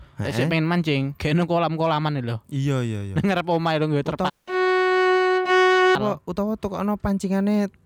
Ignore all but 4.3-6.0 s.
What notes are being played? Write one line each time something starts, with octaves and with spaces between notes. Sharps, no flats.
F#4
F#4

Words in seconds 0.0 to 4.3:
Lek sik pengen mancing, kene kolam-kolaman lho. Iya iya iya. Ngarep omahe lho nggawe terpal.